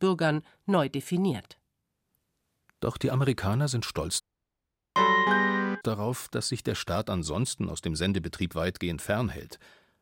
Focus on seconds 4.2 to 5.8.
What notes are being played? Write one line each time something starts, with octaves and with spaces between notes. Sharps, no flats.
F#3 G3 A4 C6 A#6
G3 B3 G#4 G6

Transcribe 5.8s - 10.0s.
darauf, dass sich der Staat ansonsten aus dem Sendebetrieb weitgehend fernhält.